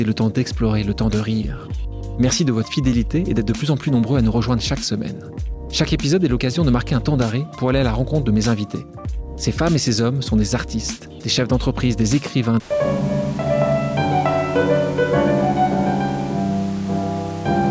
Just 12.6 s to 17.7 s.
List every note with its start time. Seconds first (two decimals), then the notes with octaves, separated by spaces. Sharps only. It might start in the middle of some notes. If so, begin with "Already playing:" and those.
12.70 D5
12.80 D2 C#3 G3 C#5
13.10 D5
13.39 D2 C#3 G3 E5
13.50 D5
13.62 E5
13.97 F#2 D3 F#3 G5
14.12 F#5
14.26 E5
14.55 F#2 D3 F#3 B4
14.70 D5
14.98 B4
15.13 C#2 C#3 G3 D4 C#5
15.28 D5
15.42 F#5
15.57 F#5
15.71 C#2 C#3 G3 D4 F#5
15.86 G5
16.00 G5
16.30 G2 E3 G3
16.88 G2 E3 G3
17.45 C#2 C#3 G3 G5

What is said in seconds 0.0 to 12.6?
le temps d'explorer, le temps de rire. Merci de votre fidélité et d'être de plus en plus nombreux à nous rejoindre chaque semaine. Chaque épisode est l'occasion de marquer un temps d'arrêt pour aller à la rencontre de mes invités. Ces femmes et ces hommes sont des artistes, des chefs d'entreprise, des écrivains,